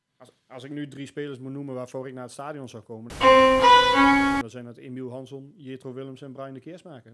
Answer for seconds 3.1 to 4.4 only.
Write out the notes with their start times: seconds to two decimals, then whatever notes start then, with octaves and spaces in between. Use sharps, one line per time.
3.20 C4
3.61 B4
3.94 C#4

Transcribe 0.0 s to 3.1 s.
Als, als ik nu drie spelers moet noemen waarvoor ik naar het stadion zou komen,